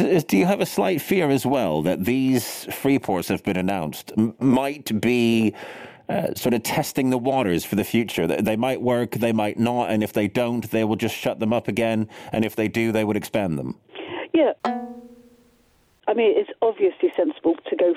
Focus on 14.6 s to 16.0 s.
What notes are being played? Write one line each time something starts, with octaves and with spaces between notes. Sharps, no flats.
A#3 B3